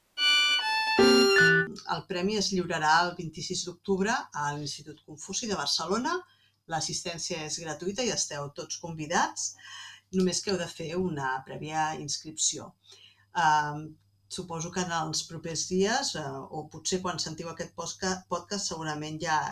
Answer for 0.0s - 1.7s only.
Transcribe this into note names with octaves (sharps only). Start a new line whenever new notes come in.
D6 F#6
A5
A#3 C4 G4 F6
E3 F#6 A6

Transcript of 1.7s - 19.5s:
el premi es lliurarà el 26 d'octubre a l'Institut Confuci de Barcelona L'assistència és gratuïta i esteu tots convidats. només que heu de fer una prèvia inscripció. Um, suposo que en els propers dies, eh, o potser quan sentiu aquest podcast, segurament ja,